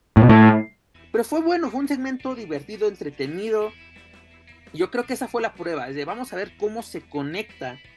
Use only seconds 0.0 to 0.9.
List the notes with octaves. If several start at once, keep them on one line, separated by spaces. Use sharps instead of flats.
A2
B2
A2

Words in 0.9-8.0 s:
Pero fue bueno, fue un segmento divertido, entretenido. Yo creo que esa fue la prueba, es de vamos a ver cómo se conecta